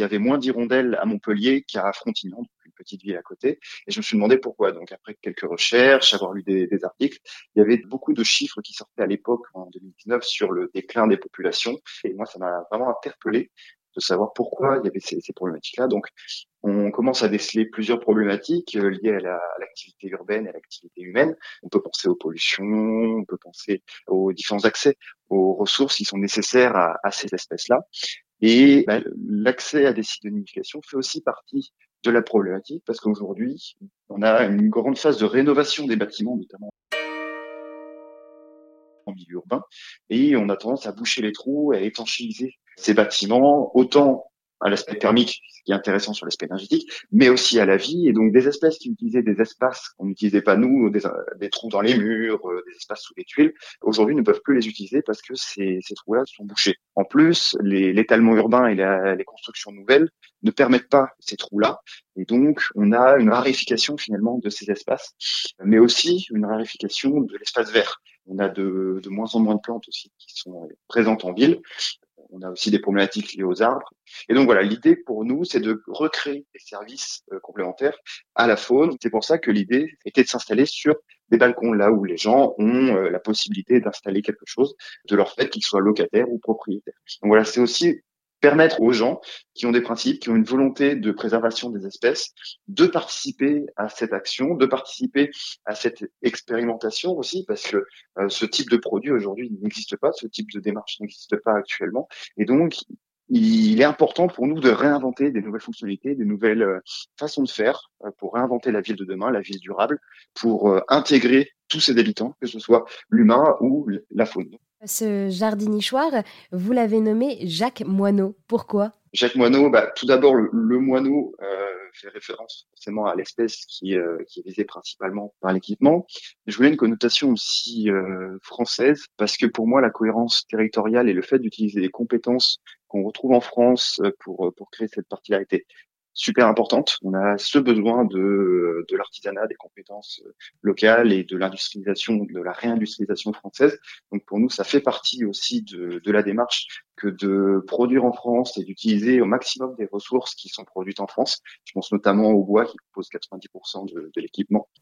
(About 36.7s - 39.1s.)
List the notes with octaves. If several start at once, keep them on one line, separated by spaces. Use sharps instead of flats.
D#4 A#4 D5